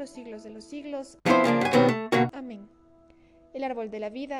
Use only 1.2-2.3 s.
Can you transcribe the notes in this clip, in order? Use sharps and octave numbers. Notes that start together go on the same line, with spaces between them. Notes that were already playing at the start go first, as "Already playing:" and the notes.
F3 B3 C4 E4 C5
C#3 F3 A#3 D4
F#2 G#5
B2 D#3 F#3 G3 B3 C4
A3
B2 D3 A#3 F#4